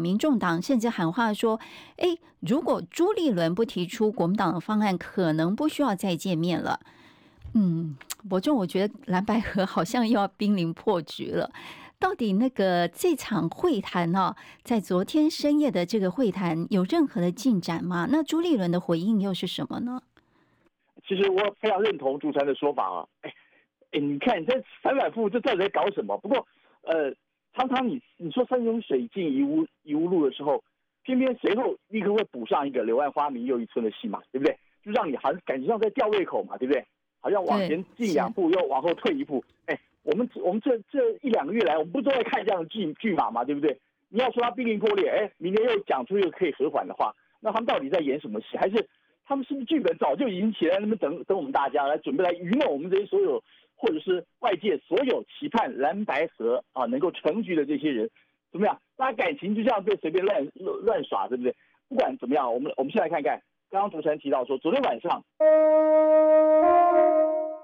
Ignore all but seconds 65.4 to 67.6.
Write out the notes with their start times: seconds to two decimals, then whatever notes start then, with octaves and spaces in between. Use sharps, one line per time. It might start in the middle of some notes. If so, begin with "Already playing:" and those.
Already playing: D#4
66.62 F4
66.91 D#4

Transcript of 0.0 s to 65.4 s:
民众党甚至喊话说：“哎，如果朱立伦不提出国民党的方案，可能不需要再见面了。”嗯，伯仲，我觉得蓝白合好像又要濒临破局了。到底那个这场会谈呢、在昨天深夜的这个会谈有任何的进展吗？那朱立伦的回应又是什么呢？其实我非常认同朱三的说法啊。哎哎，你看这反反复复，这到底在搞什么？不过呃，常常你你说山穷水尽疑无疑无路的时候，偏偏随后立刻会补上一个柳暗花明又一村的戏码，对不对？就让你好像感觉上在吊胃口嘛，对不对？好像往前进两步，又往后退一步。哎，我们我们这这一两个月来，我们不都在看这样的剧剧码吗？对不对？你要说他濒临破裂，哎，明天又讲出一个可以和缓的话，那他们到底在演什么戏？还是他们是不是剧本早就已经写在那边等等我们大家来准备来愚弄我们这些所有，或者是外界所有期盼蓝白河啊能够成局的这些人怎么样？大家感情就这样被随便乱乱耍，对不对？不管怎么样，我们我们先来看看，刚刚主持人提到说，昨天晚上。